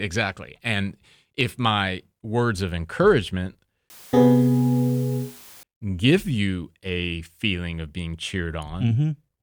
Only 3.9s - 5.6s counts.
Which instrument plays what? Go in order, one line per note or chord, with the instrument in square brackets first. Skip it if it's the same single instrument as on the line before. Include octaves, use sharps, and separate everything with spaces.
[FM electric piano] C3 B3 G#4